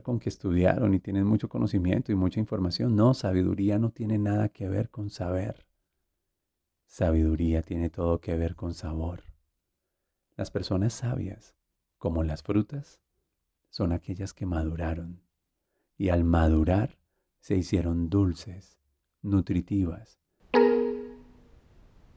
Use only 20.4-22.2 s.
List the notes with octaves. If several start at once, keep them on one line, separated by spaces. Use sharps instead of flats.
B3 G#4 A#4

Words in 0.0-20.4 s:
con que estudiaron y tienen mucho conocimiento y mucha información. No, sabiduría no tiene nada que ver con saber. Sabiduría tiene todo que ver con sabor. Las personas sabias, como las frutas, son aquellas que maduraron y al madurar se hicieron dulces, nutritivas,